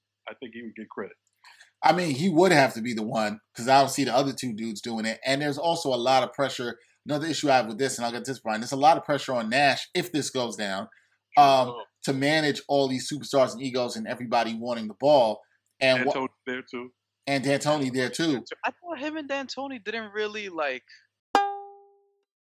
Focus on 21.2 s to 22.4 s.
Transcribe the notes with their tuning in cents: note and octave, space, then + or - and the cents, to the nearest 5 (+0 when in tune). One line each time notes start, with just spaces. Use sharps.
G4 +40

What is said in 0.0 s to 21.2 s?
I think he would get credit. I mean, he would have to be the one because I don't see the other two dudes doing it. And there's also a lot of pressure. Another issue I have with this, and I'll get this, Brian. There's a lot of pressure on Nash if this goes down um, Oh, to manage all these superstars and egos and everybody wanting the ball. And And what, Tony's there too. and D'Antoni there too. I thought him and D'Antoni didn't really like.